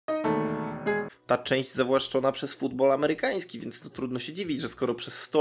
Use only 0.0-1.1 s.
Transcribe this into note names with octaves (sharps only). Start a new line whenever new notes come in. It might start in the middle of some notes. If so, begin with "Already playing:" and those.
D#4 D#5
E1 D#2 D#3 A3 A4
G#3 G#4